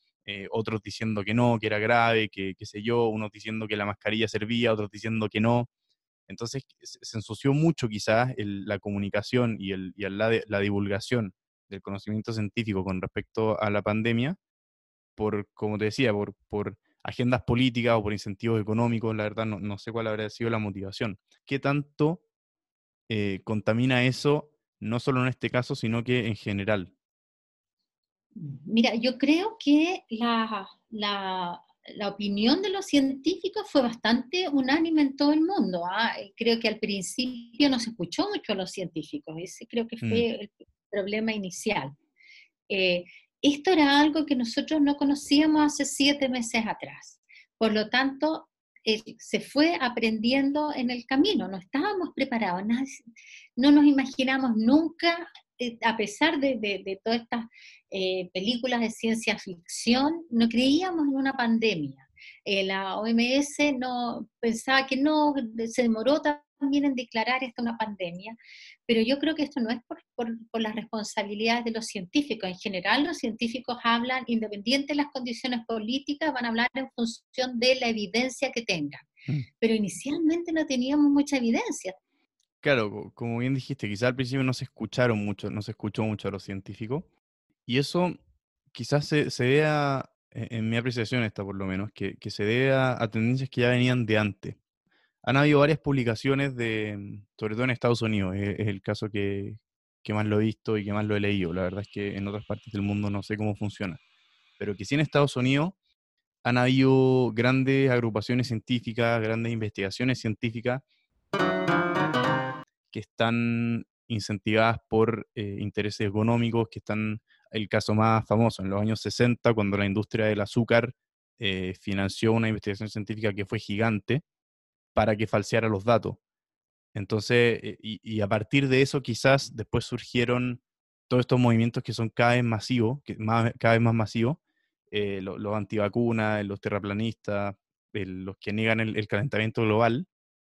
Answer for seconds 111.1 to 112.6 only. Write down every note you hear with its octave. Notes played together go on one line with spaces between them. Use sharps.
G3
G2 E3 F#3
G2 E3 F3
G#2 D#3 F#3
B2 B3
G#2 C3 D#3 C4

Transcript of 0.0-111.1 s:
eh, otros diciendo que no, que era grave, que qué sé yo, unos diciendo que la mascarilla servía, otros diciendo que no. Entonces se ensució mucho quizás la comunicación y, el, y la, la divulgación del conocimiento científico con respecto a la pandemia, por, como te decía, por, por agendas políticas o por incentivos económicos, la verdad no, sé cuál habría sido la motivación. ¿Qué tanto eh, contamina eso, no solo en este caso, sino que en general? Mira, yo creo que la, la, la opinión de los científicos fue bastante unánime en todo el mundo. ¿ah? Creo que al principio no se escuchó mucho a los científicos, ese creo que fue mm. el problema inicial. Eh, esto era algo que nosotros no conocíamos hace siete meses atrás. Por lo tanto, se fue aprendiendo en el camino, no estábamos preparados, no nos imaginamos nunca, eh, a pesar de, todas estas eh, películas de ciencia ficción, no creíamos en una pandemia. la OMS no pensaba que no, se demoró también en declarar esto una pandemia, pero yo creo que esto no es por, por, las responsabilidades de los científicos. En general, los científicos hablan, independiente de las condiciones políticas, van a hablar en función de la evidencia que tengan. Mm. Pero inicialmente no teníamos mucha evidencia. Claro, como bien dijiste, quizás al principio no se escucharon mucho, no se escuchó mucho a los científicos, y eso quizás se, se vea, en mi apreciación esta por lo menos, que, que se debe a tendencias que ya venían de antes han habido varias publicaciones de, mm, sobre todo en Estados Unidos, es, el caso que, más lo he visto y que más lo he leído. La verdad es que en otras partes del mundo no sé cómo funciona. Pero que sí en Estados Unidos han habido grandes agrupaciones científicas, grandes investigaciones científicas